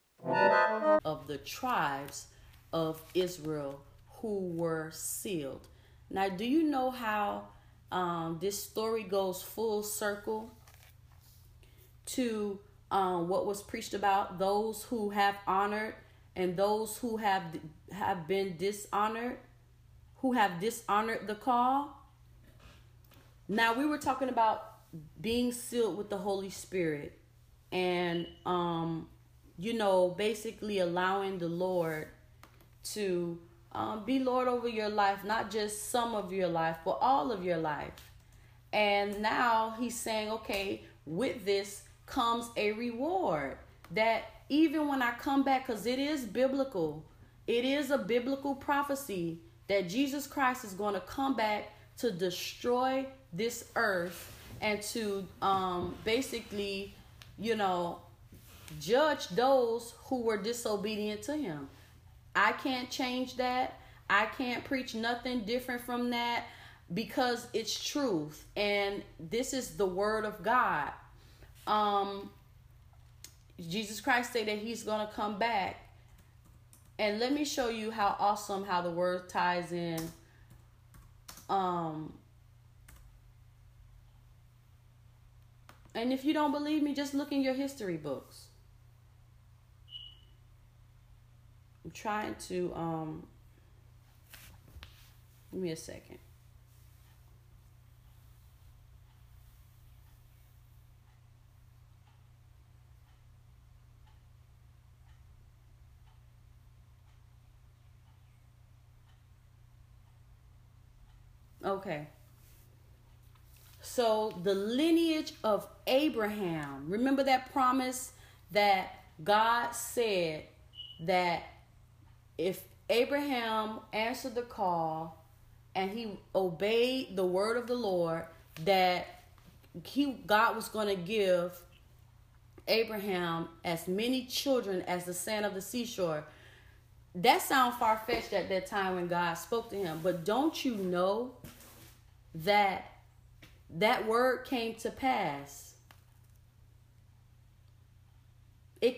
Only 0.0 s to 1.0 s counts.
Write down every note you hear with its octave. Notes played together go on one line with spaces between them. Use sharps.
D2 C3 E3 F3
D2 B2 G3 B4 A5 A#5
B4 C5 D#5 E5 A5
A3
G#3 D#4 D#5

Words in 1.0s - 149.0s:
of the tribes of Israel who were sealed. Now, do you know how um, this story goes full circle to um, what was preached about those who have honored and those who have have been dishonored, who have dishonored the call. Now we were talking about being sealed with the Holy Spirit and um, you know basically allowing the Lord to um, be Lord over your life, not just some of your life, but all of your life. And now he's saying, okay, with this, comes a reward. That even when I come back, because it is biblical, it is a biblical prophecy that Jesus Christ is going to come back to destroy this earth and to um, basically, you know, judge those who were disobedient to him. I can't change that. I can't preach nothing different from that because it's truth and this is the word of God um Jesus Christ said that he's going to come back. And let me show you how awesome how the word ties in um And if you don't believe me, just look in your history books. I'm trying to um give me a second. Okay. So the lineage of Abraham, remember that promise that God said that if Abraham answered the call and he obeyed the word of the Lord, that he God was going to give Abraham as many children as the sand of the seashore. That sounds far fetched at that time when God spoke to him, but don't you know that that word came to pass? It